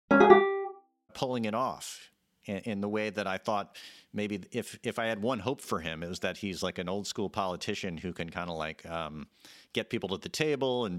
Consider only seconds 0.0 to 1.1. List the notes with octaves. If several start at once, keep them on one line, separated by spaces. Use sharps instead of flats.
C#4
G#4
G4